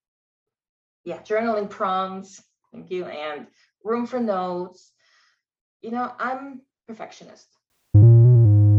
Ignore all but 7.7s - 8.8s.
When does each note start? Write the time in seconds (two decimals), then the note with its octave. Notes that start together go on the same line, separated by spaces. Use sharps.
7.94 G#2
8.02 A#2
8.25 B2
8.35 A#2
8.45 G#2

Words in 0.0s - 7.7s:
yeah, journaling prompts. Thank you. And room for notes. You know, I'm perfectionist,